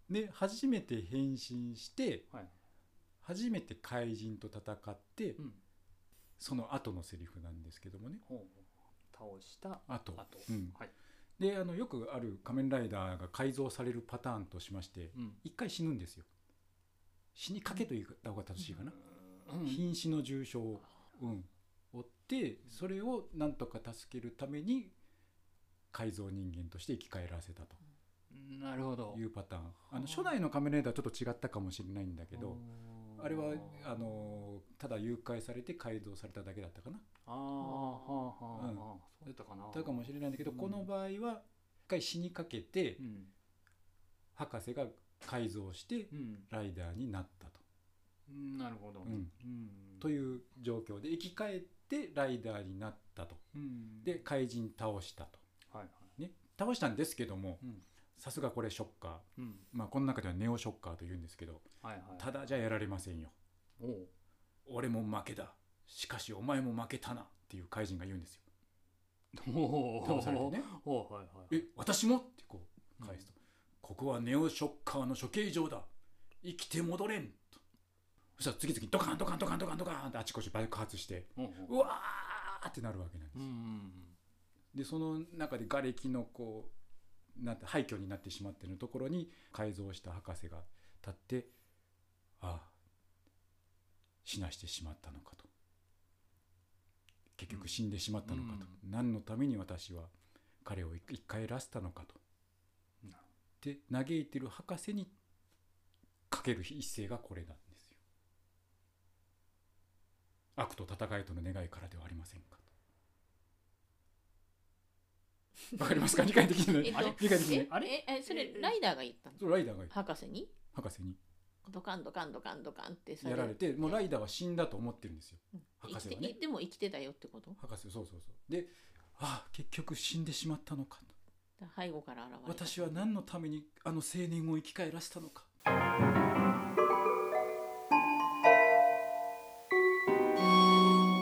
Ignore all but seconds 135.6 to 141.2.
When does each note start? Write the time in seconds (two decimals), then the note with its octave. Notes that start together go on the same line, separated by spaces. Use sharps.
135.66 F#2 C3 A#4 C5 D#5 G#5
135.79 F4 A#4
135.99 G2 A#2 C#3 F#3 G#3
136.15 G3 C#4 D#4 E4 F#4
136.35 F#3 G3 B3 C4 D4
136.77 F#4 A4 A#4 D5 C6 D6
136.90 G5 B5
137.06 A4 B4
137.32 D#5 F#5
137.91 D4 A5 C6
138.20 C6
138.43 A#4 C#5 E5 F5 A5 B5
139.71 F#4 C#6 B6
140.07 B3 C4 D#4 G4
140.40 F#3 C#6